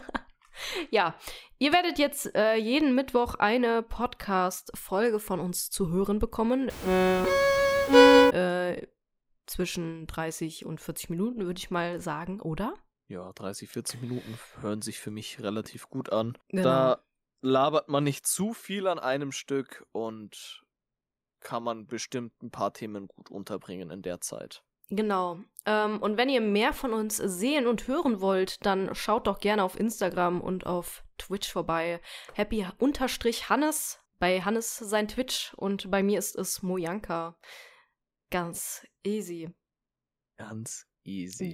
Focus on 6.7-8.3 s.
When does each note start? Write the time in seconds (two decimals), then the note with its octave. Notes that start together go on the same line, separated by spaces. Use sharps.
6.84 F#3
7.26 C#5
7.90 C#4 B4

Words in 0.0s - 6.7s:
ja, ihr werdet jetzt äh, jeden Mittwoch eine Podcast-Folge von uns zu hören bekommen.